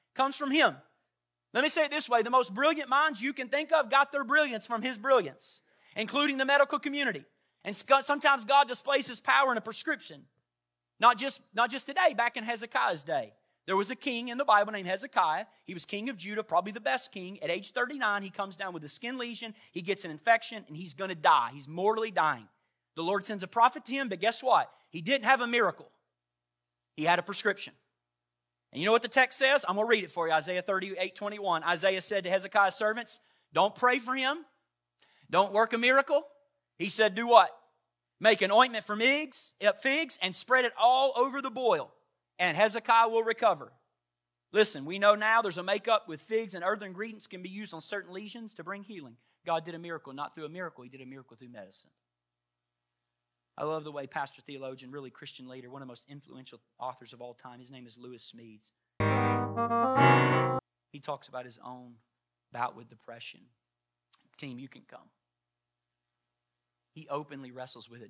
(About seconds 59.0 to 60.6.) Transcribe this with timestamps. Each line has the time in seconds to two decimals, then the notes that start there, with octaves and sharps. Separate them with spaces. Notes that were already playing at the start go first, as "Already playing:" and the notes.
Already playing: G#2 D#3 G3
59.10 C4
59.16 B3
59.56 A#3
59.69 A#3
59.82 C4
59.96 C3 D#3 F#3 B3 C#4
60.14 D4
60.32 C4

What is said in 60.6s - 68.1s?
He talks about his own bout with depression. Team, you can come. He openly wrestles with it.